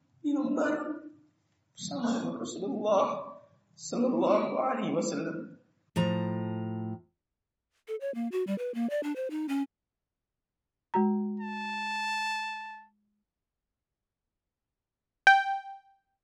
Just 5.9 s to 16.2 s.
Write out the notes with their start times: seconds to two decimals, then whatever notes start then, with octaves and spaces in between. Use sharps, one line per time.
5.96 A2 F3 A#5
7.88 A4
8.01 C#5
8.15 A#3
8.32 F#4
8.47 G3
8.58 B4
8.74 A#3
8.90 D5
9.03 D4
9.16 C5
9.31 D#4
9.49 C#4
10.94 G#3 F#4 A#5
11.40 A5
15.27 G5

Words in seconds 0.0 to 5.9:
minum bareng bersama Rasulullah Sallallahu Alaihi Wasallam.